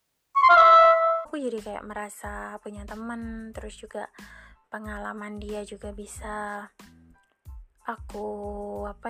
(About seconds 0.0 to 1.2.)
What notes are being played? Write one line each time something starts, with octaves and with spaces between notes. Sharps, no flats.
C#6
C6
F5
E5